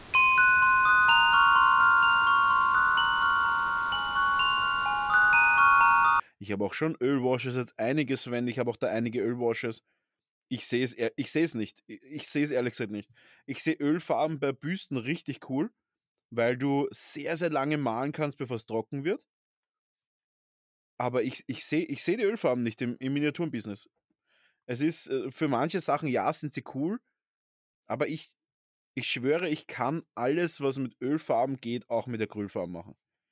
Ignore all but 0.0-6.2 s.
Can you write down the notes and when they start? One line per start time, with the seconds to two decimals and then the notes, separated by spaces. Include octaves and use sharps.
0.14 C6 D#7
0.38 F#6
0.62 C6
0.85 D#6 F#6
1.08 A#5 F7
1.33 C#6 F6
1.56 C6
1.80 F6
2.03 A#5 F7
2.27 C#6 F6
2.50 C6
2.74 D#6 F#6
2.97 A#5 F#7
3.21 C#6 F6
3.44 A#5
3.68 F6
3.92 G#5 F#7
4.15 C#6 F#6
4.39 C6 F7
4.62 F6
4.86 G#5
5.10 D#6 F#6
5.33 A#5 D#7
5.58 C#6 F6
5.81 A#5
6.05 D#6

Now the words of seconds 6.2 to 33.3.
Ich habe auch schon Ölwashes jetzt einiges verwendet. Ich habe auch da einige Ölwashes. Ich sehe es, ich sehe es nicht. Ich sehe es ehrlich gesagt nicht. Ich sehe Ölfarben bei Büsten richtig cool, weil du sehr, sehr lange malen kannst, bevor es trocken wird. aber ich, ich sehe ich seh die Ölfarben nicht im, im Miniaturenbusiness. Es ist äh, für manche Sachen, ja, sind sie cool, aber ich, ich schwöre, ich kann alles, was mit Ölfarben geht, auch mit Acrylfarben machen.